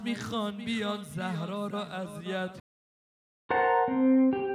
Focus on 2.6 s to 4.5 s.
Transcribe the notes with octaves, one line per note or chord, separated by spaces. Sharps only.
A#4 C5 F#5 A5 A#5
C4
G4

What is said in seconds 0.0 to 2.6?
می‌خوان بیان زهرا را اذیت